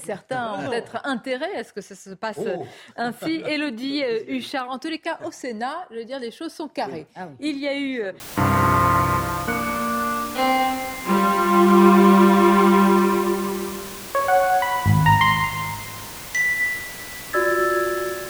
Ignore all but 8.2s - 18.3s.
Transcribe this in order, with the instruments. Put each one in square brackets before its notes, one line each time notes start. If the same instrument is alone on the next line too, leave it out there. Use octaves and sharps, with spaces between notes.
[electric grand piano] C2 G2 [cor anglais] F3
[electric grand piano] A#3 F#6 C#7 [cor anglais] D4
[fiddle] C4
[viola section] G3 [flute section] F4 C6
[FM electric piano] C#5
F#5
B5
G#1
A#5
C6
[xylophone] B6
[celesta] F4 F#4 D5 E6 G#6 A6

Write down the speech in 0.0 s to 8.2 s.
Certains ont peut-être intérêt à ce que ça se passe oh. ainsi. Élodie euh, Huchard, en tous les cas, au Sénat, dire, les choses sont carrées. Ah Il y a eu,